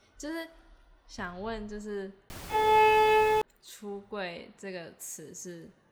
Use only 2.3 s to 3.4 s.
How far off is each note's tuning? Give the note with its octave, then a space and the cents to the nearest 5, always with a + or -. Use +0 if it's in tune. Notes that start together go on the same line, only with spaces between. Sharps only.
A4 -35